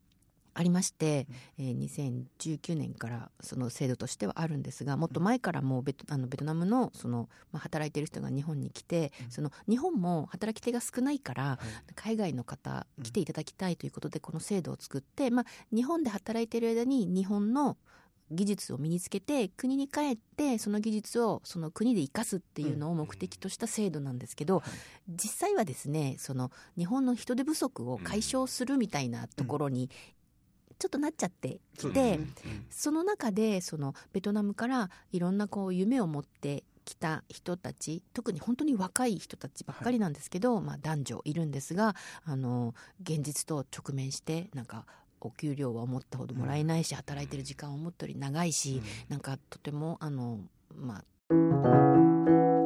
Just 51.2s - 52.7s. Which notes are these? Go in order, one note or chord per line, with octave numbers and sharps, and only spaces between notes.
E3 C#4
C#3
B2 E4 B4 F#5
C#3
E3 C#4
E3 E4 B4 F#5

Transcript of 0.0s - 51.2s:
ありまして、えー2019年からその制度としてはあるんですが、もっと前からもうベトあのベトナムのその、まあ、働いてる人が日本に来て、その日本も働き手が少ないから、海外の方来ていただきたいということでこの制度を作って、まあ、日本で働いてる間に日本の技術を身につけて国に帰ってその技術をその国で生かすっていうのを目的とした制度なんですけど、実際はですねその日本の人手不足を解消するみたいなところにちょっとなっちゃってそういて、その中でそのベトナムからいろんなこう夢を持ってきた人たち特に本当に若い人たちばっかりなんですけど、まあ、男女いるんですがあの現実と直面してなんかお給料は思ったほどもらえないし、働いてる時間は思ったより長いし、なんかとてもあの、まあ